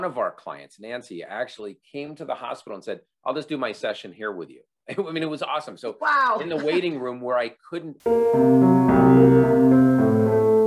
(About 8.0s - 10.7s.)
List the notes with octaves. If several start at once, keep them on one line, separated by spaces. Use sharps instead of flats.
A#3
C3
F#3
C2
A#3
C3
C4
A2
A3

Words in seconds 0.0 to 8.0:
of our clients, Nancy, actually came to the hospital and said, I'll just do my session here with you. I mean, it was awesome. So wow. in the waiting room where I couldn't,